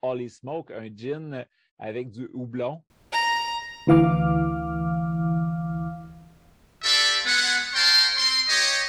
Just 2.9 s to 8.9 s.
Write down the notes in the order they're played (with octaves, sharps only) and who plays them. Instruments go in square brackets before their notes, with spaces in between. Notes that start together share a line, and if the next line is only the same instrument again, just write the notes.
[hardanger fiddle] A#5
[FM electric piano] D2 E3 F5 D6 F6
[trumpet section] D4 F4 G4 A4 D5 E5
G#3 B3 F#5
A#4 C#5 F5 G5 A5 C6
C4 C6
G4 C#5 D#5